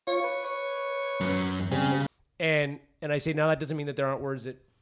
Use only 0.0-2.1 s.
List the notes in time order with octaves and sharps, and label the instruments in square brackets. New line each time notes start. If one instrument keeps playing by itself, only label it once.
[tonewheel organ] F4 [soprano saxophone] C#5
[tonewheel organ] B4
[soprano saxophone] C#5
[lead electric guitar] F#2
[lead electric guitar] C#3 [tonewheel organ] G3 C4 G#4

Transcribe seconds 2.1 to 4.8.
And and I say, now that doesn't mean that there aren't words that